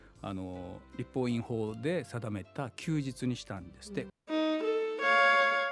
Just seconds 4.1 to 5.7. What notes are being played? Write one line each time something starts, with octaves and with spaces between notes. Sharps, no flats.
D#4
A4
C#5 F5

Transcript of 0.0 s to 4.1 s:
あの立法院法で定めた休日にしたんですって、うん。